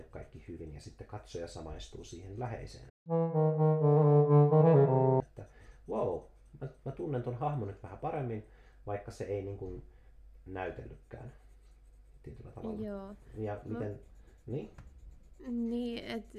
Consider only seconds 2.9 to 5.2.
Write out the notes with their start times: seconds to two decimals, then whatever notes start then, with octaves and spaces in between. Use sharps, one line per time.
3.08 E3
3.32 D#3
3.56 D#3
3.79 D3
3.98 D#3
4.04 D3
4.27 D3
4.51 D#3
4.62 E3
4.74 C#3
4.87 C3